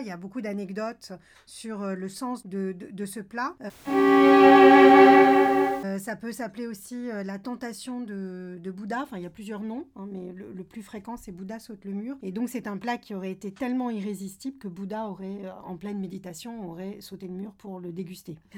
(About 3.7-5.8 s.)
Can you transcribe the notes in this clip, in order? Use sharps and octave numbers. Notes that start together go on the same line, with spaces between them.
C#4 G4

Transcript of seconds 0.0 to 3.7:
Il y a beaucoup d'anecdotes sur le sens de, ce plat.